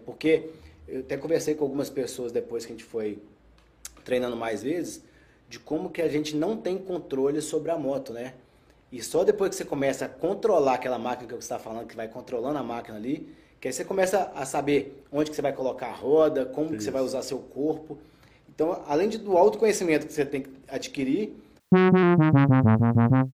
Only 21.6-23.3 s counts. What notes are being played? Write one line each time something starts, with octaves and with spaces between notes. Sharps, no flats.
F#3
F#3
F3
D#3
C#3
C3
A2
A#2
A#2
C3